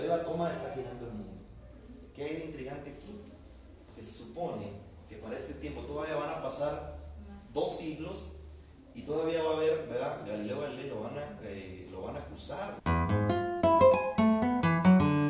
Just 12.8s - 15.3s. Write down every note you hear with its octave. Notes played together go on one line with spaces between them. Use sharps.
E2
G#2
F4
E4
C5
G#5
A3
B3
E3
F#3
D3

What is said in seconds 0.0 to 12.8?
ve la toma está girando el mundo. ¿Qué hay de intrigante aquí? Que se supone que para este tiempo todavía van a pasar dos siglos y todavía va a haber, ¿verdad? Galileo Galilei lo van a, eh, lo van a acusar